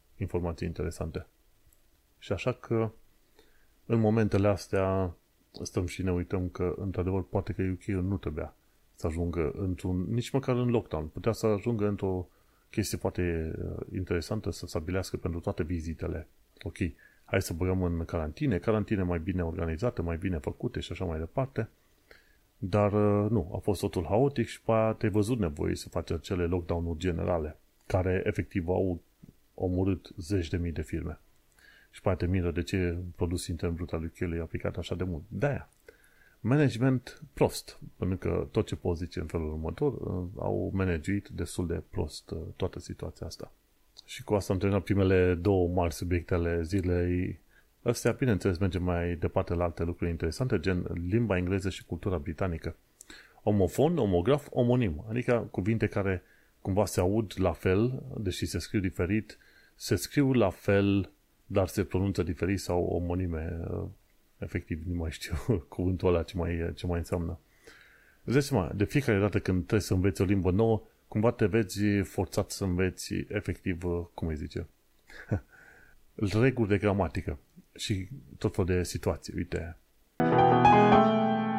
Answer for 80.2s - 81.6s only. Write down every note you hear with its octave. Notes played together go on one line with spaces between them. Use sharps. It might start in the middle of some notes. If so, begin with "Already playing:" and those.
Already playing: C3 E3 B3 F#5
B2
G5
B2
G#5
G#3
A3 G5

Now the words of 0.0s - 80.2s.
informații interesante. Și așa că în momentele astea stăm și ne uităm că într-adevăr poate că UK nu trebuia să ajungă într-un, nici măcar în lockdown, putea să ajungă într-o chestie foarte uh, interesantă să stabilească pentru toate vizitele. Ok, hai să băgăm în carantine, carantine mai bine organizate, mai bine făcute și așa mai departe, dar uh, nu, a fost totul haotic și pe aia te-ai văzut nevoie să faci acele lockdown-uri generale, care efectiv au omorât zeci de mii de firme. Și pe aia te miră de ce produs intern brut al lui e aplicat așa de mult. De-aia. Management prost, pentru că tot ce poți zice în felul următor, uh, au managuit destul de prost uh, toată situația asta. Și cu asta am terminat primele două mari subiecte ale zilei Astea, bineînțeles, mergem mai departe la alte lucruri interesante, gen limba engleză și cultura britanică. Omofon, omograf, omonim, adică cuvinte care cumva se aud la fel, deși se scriu diferit, se scriu la fel, dar se pronunță diferit sau omonime. Efectiv, nu mai știu cuvântul ăla ce mai, ce mai înseamnă. Îți seama, de fiecare dată când trebuie să înveți o limbă nouă, cumva te vezi forțat să înveți efectiv, cum îi zice, reguli de gramatică și tot felul de situații. Uite,